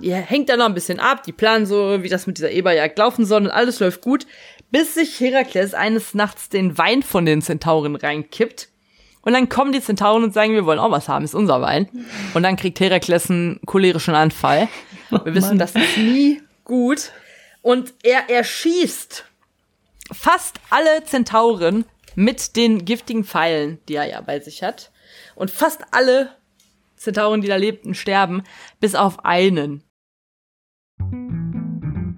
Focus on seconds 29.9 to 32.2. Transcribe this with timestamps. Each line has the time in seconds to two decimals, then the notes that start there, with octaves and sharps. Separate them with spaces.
31.00 F#2
31.12 B3
31.29 A1 D#3 E3
31.54 E3 A3 B3
31.82 D1 C2 D3 D#3
31.95 A1 F2 F3 G3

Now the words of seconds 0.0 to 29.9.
Die hängt da noch ein bisschen ab, die planen so, wie das mit dieser Eberjagd laufen soll und alles läuft gut, bis sich Herakles eines Nachts den Wein von den Zentauren reinkippt. Und dann kommen die Zentauren und sagen, wir wollen auch was haben, ist unser Wein. Und dann kriegt Herakles einen cholerischen Anfall. Wir oh wissen, das ist nie gut. Und er erschießt fast alle Zentauren mit den giftigen Pfeilen, die er ja bei sich hat. Und fast alle Zentauren, die da lebten, sterben, bis auf einen.